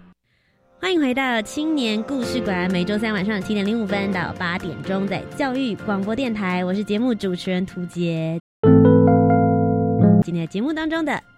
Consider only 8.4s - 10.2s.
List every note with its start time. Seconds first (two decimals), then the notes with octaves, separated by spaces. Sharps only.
8.63 G#1 G#2 E3 A3 C4 A4
8.85 B4
9.07 F5
9.30 F5
9.99 A2 F3 G#3